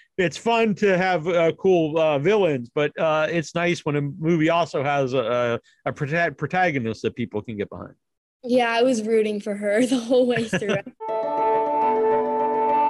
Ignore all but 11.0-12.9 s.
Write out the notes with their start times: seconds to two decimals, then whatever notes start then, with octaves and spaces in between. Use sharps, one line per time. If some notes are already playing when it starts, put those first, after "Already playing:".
Already playing: A4
11.08 E5
11.23 D4
11.37 A4
11.53 D5
11.66 D4
11.81 B3
11.96 A4
12.11 D5
12.25 D5
12.39 D4
12.54 B4
12.69 D4